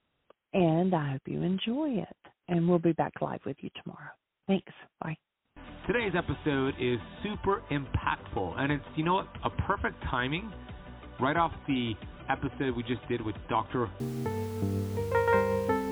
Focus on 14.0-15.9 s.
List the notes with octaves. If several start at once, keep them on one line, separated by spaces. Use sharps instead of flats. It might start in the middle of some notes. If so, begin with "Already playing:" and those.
Already playing: C3 A#3 D#4 G4
G2 A4
G2
D2 A#4
C5
A#4
A#4
G3 C5
C4 A4